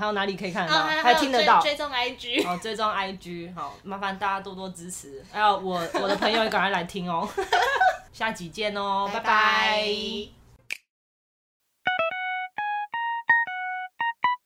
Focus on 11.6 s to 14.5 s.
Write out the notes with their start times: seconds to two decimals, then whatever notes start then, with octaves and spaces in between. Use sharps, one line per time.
11.87 F#5
11.99 E5
12.11 F#5
12.58 G#5
12.94 A#5
13.29 A#5
13.47 F#5
14.01 A#5
14.24 B5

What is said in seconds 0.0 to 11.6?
还有哪里可以看得到？还听得到？追踪 IG。好，追踪 IG。好，麻烦大家多多支持。还有我，我的朋友也赶快来听哦。下集见哦，拜拜。